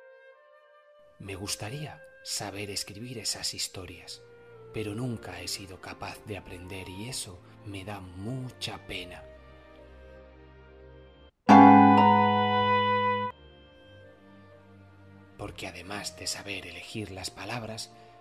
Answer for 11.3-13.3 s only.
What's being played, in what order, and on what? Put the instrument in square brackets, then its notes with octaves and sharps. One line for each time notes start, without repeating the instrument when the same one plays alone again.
[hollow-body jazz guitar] G#2 [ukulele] C#4 G4 F5 [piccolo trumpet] B4 [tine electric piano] F#5 A5 B5
[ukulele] A#5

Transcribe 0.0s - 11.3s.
Me gustaría saber escribir esas historias, pero nunca he sido capaz de aprender y eso me da mucha pena.